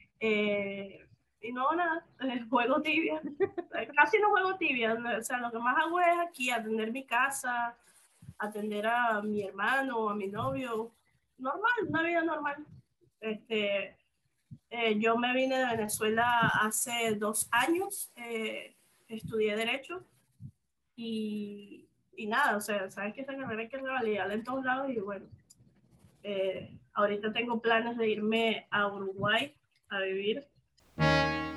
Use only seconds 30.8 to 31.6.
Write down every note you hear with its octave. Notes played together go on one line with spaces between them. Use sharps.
D#2 D#3 C#4